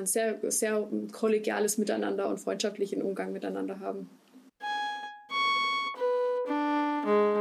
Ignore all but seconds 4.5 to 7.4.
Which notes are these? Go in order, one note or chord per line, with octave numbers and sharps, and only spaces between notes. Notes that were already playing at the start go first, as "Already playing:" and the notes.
G#5
C#6
B4
D4
G#3